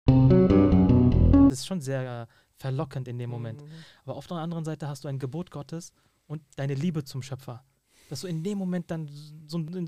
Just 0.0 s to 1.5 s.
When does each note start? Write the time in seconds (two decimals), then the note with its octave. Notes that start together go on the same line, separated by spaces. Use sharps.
0.08 C3
0.30 F#3
0.50 G2
0.72 F#2
0.89 B2
1.12 E1
1.33 C#4